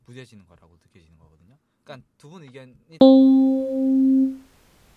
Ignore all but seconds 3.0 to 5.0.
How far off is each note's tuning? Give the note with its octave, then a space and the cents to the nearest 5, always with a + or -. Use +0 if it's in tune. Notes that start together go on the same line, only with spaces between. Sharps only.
C4 +25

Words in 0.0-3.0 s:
무뎌지는 거라고 느껴지는 거거든요. 그러니까 두분 의견이